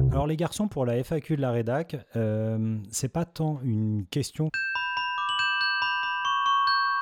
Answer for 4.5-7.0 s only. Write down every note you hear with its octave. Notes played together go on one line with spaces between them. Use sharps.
G6 E7
B5
B5
D6
F#7
G6 E7
G6
B5
B5
C#6
C#6
G6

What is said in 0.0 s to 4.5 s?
Alors les garçons, pour la FAQ de la rédac, euh, c'est pas tant une question